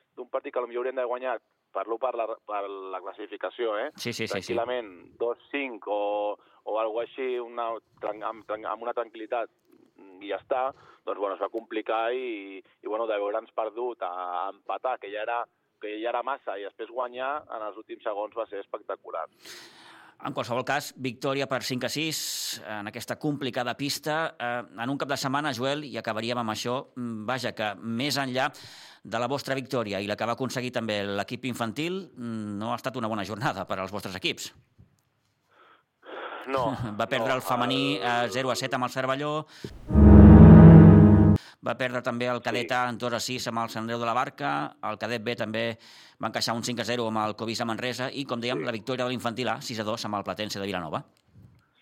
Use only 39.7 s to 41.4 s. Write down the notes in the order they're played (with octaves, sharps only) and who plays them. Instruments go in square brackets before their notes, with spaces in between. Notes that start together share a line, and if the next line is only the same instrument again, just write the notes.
[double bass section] D2 G2 D#3 E3 G#3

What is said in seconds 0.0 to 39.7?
d'un partit que potser haurien de guanyar, parlo per la, per la classificació, eh? Sí, sí, sí. Tranquil·lament, sí. 2-5 o, o alguna així, una, amb, amb una tranquil·litat i ja està, doncs bueno, es va complicar i, i bueno, de veure'ns perdut a, a empatar, que ja era que ja era massa, i després guanyar en els últims segons va ser espectacular. En qualsevol cas, victòria per 5 a 6 en aquesta complicada pista. Eh, en un cap de setmana, Joel, i acabaríem amb això, mm, vaja, que més enllà de la vostra victòria i la que va aconseguir també l'equip infantil, mm, no ha estat una bona jornada per als vostres equips. No. Va perdre no, el femení el... 0 a 7 amb el Cervelló,